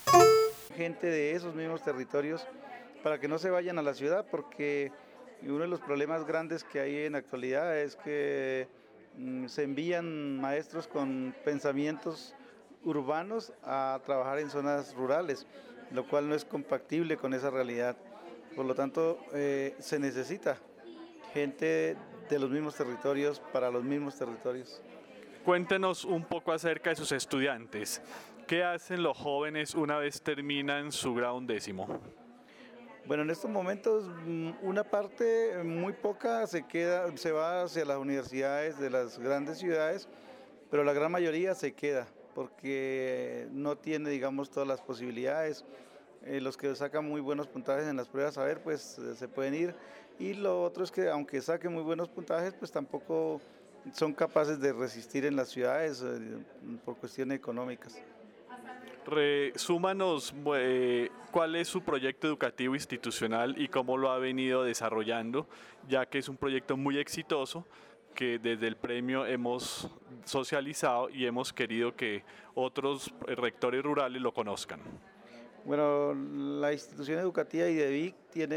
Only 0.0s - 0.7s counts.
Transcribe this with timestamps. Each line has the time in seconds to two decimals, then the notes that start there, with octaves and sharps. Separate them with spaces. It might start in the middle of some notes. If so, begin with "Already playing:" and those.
0.07 C#5
0.13 F4
0.20 A4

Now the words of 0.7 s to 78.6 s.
gente de esos mismos territorios para que no se vayan a la ciudad, porque uno de los problemas grandes que hay en la actualidad es que mm, se envían maestros con pensamientos urbanos a trabajar en zonas rurales, lo cual no es compatible con esa realidad. Por lo tanto, eh, se necesita gente de los mismos territorios para los mismos territorios. Cuéntenos un poco acerca de sus estudiantes. ¿Qué hacen los jóvenes una vez terminan su grado décimo? Bueno, en estos momentos mm, una parte muy poca se queda, se va hacia las universidades de las grandes ciudades, pero la gran mayoría se queda porque no tiene, digamos, todas las posibilidades. Eh, los que sacan muy buenos puntajes en las pruebas, a ver, pues eh, se pueden ir. Y lo otro es que aunque saquen muy buenos puntajes, pues tampoco son capaces de resistir en las ciudades eh, por cuestiones económicas. Resúmanos eh, cuál es su proyecto educativo institucional y cómo lo ha venido desarrollando, ya que es un proyecto muy exitoso que desde el premio hemos socializado y hemos querido que otros rectores rurales lo conozcan. Bueno, la institución educativa IDEVIC tiene,